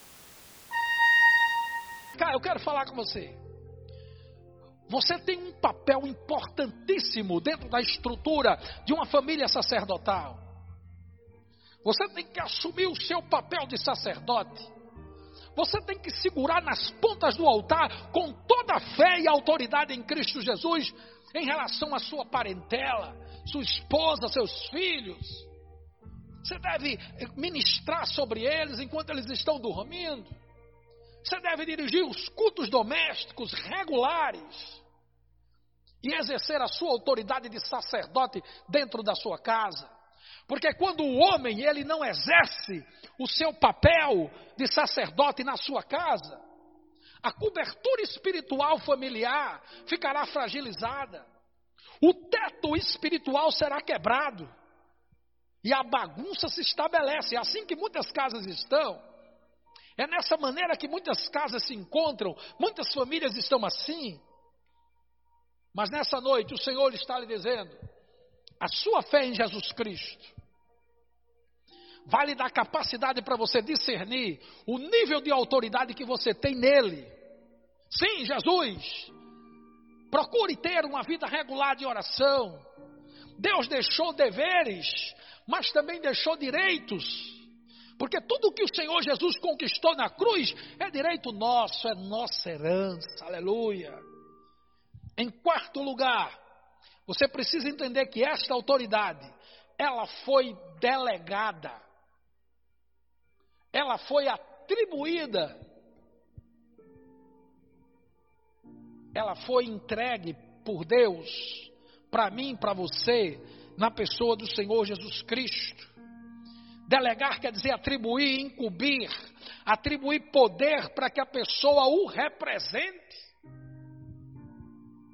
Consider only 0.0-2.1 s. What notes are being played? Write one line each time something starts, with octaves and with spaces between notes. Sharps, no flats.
A#5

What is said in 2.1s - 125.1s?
cá, eu quero falar com você. Você tem um papel importantíssimo dentro da estrutura de uma família sacerdotal. Você tem que assumir o seu papel de sacerdote. Você tem que segurar nas pontas do altar com toda a fé e autoridade em Cristo Jesus em relação à sua parentela, sua esposa, seus filhos. Você deve ministrar sobre eles enquanto eles estão dormindo. Você deve dirigir os cultos domésticos regulares e exercer a sua autoridade de sacerdote dentro da sua casa. Porque quando o homem ele não exerce o seu papel de sacerdote na sua casa, a cobertura espiritual familiar ficará fragilizada. O teto espiritual será quebrado. E a bagunça se estabelece. É assim que muitas casas estão. É nessa maneira que muitas casas se encontram, muitas famílias estão assim. Mas nessa noite o Senhor está lhe dizendo: a sua fé em Jesus Cristo vai lhe dar capacidade para você discernir o nível de autoridade que você tem nele. Sim, Jesus, procure ter uma vida regular de oração. Deus deixou deveres, mas também deixou direitos. Porque tudo que o Senhor Jesus conquistou na cruz é direito nosso, é nossa herança. Aleluia. Em quarto lugar, você precisa entender que esta autoridade, ela foi delegada. Ela foi atribuída. Ela foi entregue por Deus para mim, para você, na pessoa do Senhor Jesus Cristo. Delegar quer dizer atribuir, incumbir, atribuir poder para que a pessoa o represente.